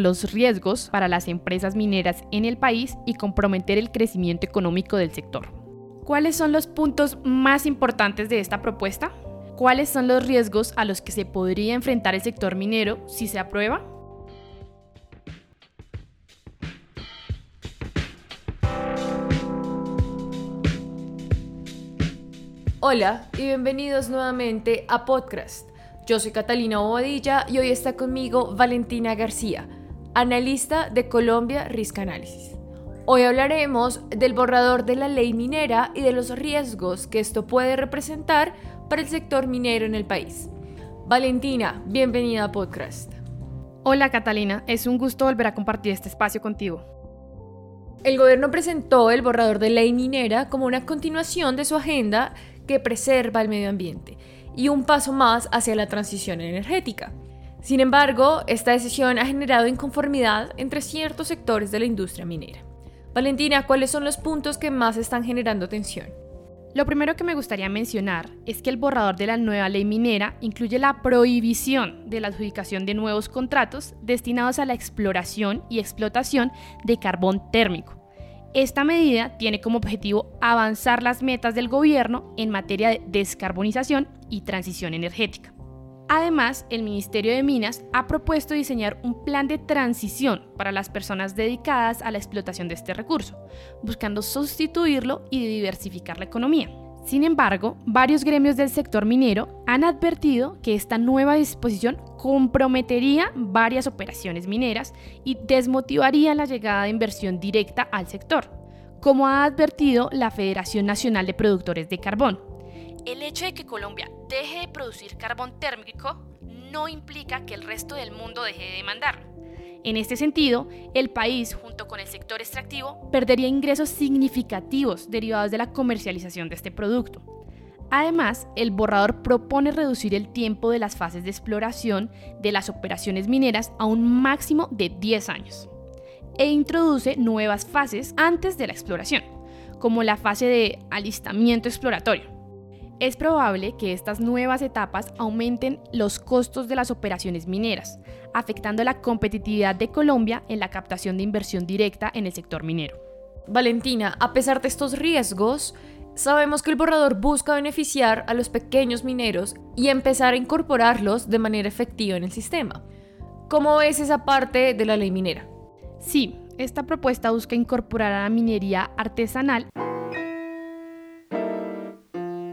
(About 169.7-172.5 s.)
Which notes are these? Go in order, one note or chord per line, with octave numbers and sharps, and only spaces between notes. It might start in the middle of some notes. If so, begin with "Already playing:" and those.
A#2 E3 F#4 G#4 B4 C6
E4 A#6 D#7
G3 A#3 D#4 E4 A4 E5
F3